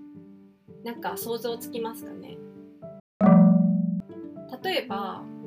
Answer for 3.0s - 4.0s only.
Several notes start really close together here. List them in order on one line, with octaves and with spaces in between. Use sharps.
G3 A3 F3